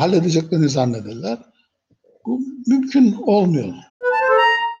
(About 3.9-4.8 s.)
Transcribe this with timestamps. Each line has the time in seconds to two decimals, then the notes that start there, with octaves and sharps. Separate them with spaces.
4.03 B4
4.12 A5
4.20 C5
4.29 A4
4.38 A#5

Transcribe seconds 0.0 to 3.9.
halledeceklerini zannederler. Bu mümkün olmuyor.